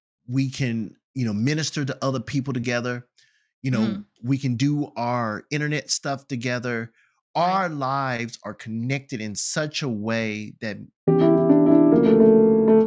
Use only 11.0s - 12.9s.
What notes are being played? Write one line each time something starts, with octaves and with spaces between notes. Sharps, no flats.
E2 C#3 E3 G4
E4
E4
D4
E4
D4
D2 C#3 F3 A#3
A3
A3
A3